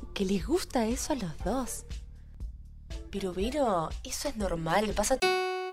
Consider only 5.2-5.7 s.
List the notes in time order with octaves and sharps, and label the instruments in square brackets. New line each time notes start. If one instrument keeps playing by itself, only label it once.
[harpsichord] F#4